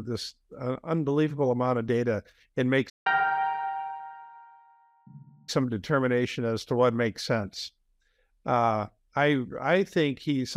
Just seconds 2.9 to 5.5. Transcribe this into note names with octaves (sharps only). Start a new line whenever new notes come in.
G5 A#5 F6